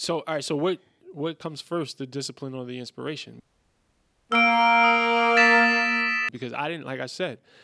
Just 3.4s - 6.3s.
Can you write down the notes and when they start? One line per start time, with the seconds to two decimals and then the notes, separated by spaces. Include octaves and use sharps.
4.32 A#3 E6 D7
4.84 D#6
5.37 A6 B6 E7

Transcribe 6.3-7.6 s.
Because I didn't, like I said,